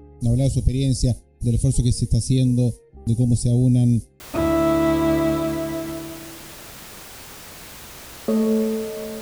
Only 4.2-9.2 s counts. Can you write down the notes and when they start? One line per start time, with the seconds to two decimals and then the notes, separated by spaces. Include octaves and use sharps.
4.34 D2 E4
8.28 A3 A4 C#5 D#5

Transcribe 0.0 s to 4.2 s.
Nos hablaba de su experiencia, del esfuerzo que se está haciendo, de cómo se aunan